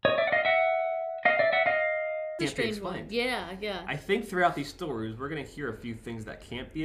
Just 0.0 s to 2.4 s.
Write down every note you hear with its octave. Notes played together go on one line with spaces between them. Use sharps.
C#5 D#5
D5 E5
F#5
D#5 F5
E5 F#5
D#5 F5
D5 E5
E5 F#5
D#5 F5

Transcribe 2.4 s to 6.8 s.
a can't be strange explained. one. Yeah, yeah. I think throughout these stories, we're going to hear a few things that can't be